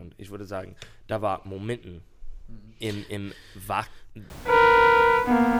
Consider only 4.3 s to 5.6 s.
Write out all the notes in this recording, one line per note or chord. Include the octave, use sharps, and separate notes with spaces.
A#4 B4
A#3 B3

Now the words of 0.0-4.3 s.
Und ich würde sagen, da war Momenten im, im Wach